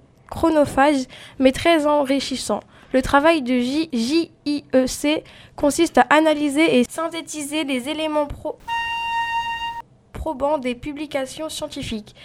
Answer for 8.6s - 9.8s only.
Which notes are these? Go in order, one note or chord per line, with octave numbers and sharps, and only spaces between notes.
A#5